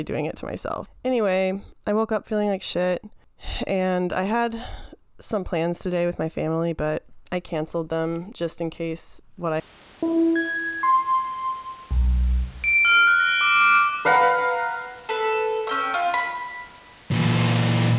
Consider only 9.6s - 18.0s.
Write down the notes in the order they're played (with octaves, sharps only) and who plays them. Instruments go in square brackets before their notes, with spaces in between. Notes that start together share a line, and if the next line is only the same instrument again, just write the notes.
[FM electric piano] E4
G#6
C6
B1
[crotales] D7
F6
F#6
A#6
D6
D6
[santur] B4 F5 F#5 A#5
[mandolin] A4 B4
C#4 G5 E6
F4
B5
[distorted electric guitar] A#2 E3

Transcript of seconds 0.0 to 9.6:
doing it to myself. Anyway, I woke up feeling like shit and I had some plans today with my family, but I canceled them just in case what I